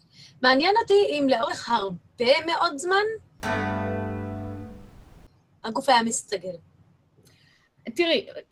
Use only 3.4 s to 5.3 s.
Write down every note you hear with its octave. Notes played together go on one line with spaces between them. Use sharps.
G2 A3 B3